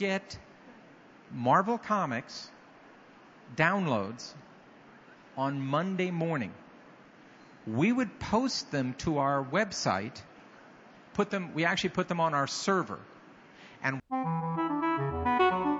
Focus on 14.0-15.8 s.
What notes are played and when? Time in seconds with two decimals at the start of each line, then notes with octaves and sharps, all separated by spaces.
14.12 C4
14.24 E3
14.41 E3
14.56 E4
14.69 D4
14.81 E4
14.98 C#3
15.11 E2
15.25 B3
15.39 F#4
15.51 F#3
15.64 D4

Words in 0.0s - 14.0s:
get Marvel Comics downloads on Monday morning. We would post them to our website put them, we actually put them on our server. And